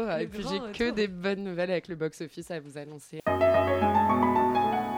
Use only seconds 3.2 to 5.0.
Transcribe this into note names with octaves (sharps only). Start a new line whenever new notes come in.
F#2 D#5
E5
F#2 D#5
C#5
G#3 G#5
A5
B2 C#6
B5
B1 A5
G#5
A3
F#5